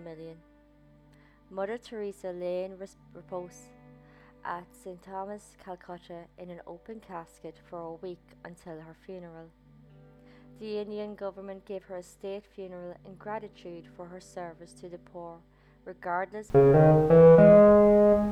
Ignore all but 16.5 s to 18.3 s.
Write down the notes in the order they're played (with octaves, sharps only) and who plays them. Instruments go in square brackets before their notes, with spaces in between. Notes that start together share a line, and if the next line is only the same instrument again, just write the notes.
[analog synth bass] C#3
D#3
E3
G#3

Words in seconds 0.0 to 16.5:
million. Mother Teresa lay in repose at St. Thomas, Calcutta, in an open casket for a week until her funeral. The Indian government gave her a state funeral in gratitude for her service to the poor, regardless